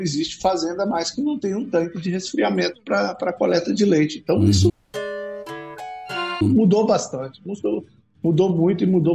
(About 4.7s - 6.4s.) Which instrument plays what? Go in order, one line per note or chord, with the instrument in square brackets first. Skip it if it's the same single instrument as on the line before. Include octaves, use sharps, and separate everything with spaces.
[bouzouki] G#3 D5
D3 E4
F#5 G#5
[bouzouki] F#3 G3 F#4 [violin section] F4 F6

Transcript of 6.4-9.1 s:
mudou bastante. Mudou, mudou muito e mudou